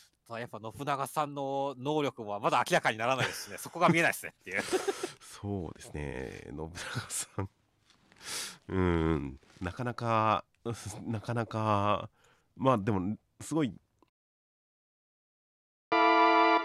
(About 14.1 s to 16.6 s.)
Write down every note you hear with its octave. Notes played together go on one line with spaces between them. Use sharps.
E4 A4 F5 B5 D6